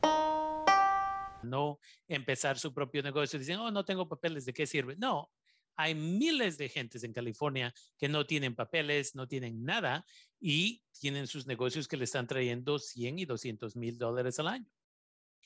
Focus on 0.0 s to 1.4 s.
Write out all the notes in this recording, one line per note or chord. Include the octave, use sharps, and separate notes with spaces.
D#4
G4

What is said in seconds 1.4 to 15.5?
no empezar su propio negocio. Dicen, oh, no tengo papeles, ¿de qué sirve? No, hay miles de gentes en California que no tienen papeles, no tienen nada y tienen sus negocios que le están trayendo 100 y 200 mil dólares al año.